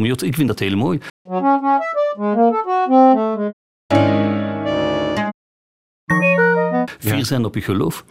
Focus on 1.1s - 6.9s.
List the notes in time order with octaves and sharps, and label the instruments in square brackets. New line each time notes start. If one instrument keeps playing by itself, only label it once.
[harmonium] F#3
C#4
C#4
E5
D5
G#3
A#3
A4
F#4
C4
A3
G#3
[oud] G#2 D#3 [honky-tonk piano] C#4 D4 E4
[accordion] D2 D5
[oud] G#3
[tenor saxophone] D#3 [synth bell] F3 A#6 [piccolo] C#6
[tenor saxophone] C#5 [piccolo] D#7
[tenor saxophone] A#4 [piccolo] F#6
[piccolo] D#5
[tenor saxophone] B3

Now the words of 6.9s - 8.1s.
Fier ja. zijn op je geloof.